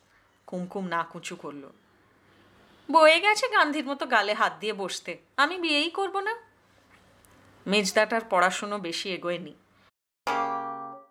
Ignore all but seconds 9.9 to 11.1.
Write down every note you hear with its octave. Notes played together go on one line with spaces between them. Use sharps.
C#3 A#3 G4